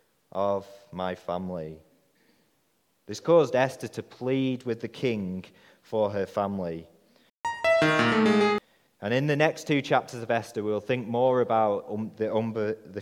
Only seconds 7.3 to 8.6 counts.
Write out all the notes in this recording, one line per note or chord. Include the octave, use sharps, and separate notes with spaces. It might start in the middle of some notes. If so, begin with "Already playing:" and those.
A#5
E5
D#3
A#2
A3
G#3
G#4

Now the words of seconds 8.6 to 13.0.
And in the next two chapters of Esther, we'll think more about um, the, the